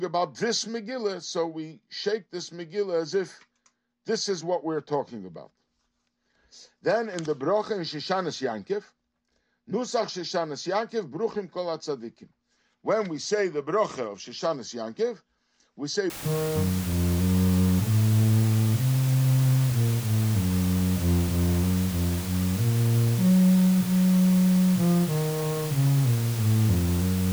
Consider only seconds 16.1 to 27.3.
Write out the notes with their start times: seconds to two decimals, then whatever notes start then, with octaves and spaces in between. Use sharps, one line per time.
16.25 D#3
16.56 F#2
16.88 F2
17.20 F#2
17.83 A2
18.78 C3
19.73 A#2
20.04 A2
20.36 F#2
21.00 F2
21.31 F2
21.62 F#2
21.94 F2
22.27 F#2
22.58 A#2
23.21 F#3
23.84 F#3
24.79 F3
25.11 D#3
25.74 C#3
26.06 A#2
26.38 A2
26.69 F2
27.01 F#2